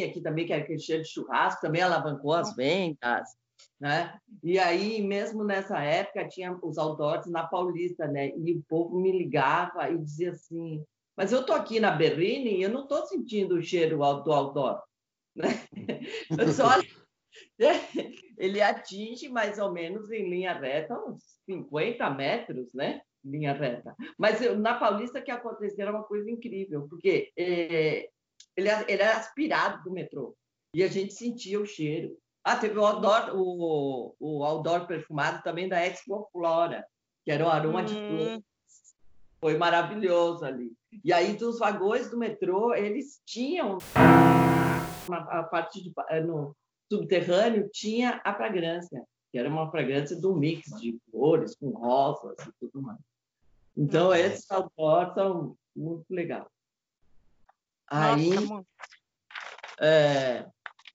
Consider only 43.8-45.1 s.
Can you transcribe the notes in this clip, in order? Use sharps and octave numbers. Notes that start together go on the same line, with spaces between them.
C2 F2 E3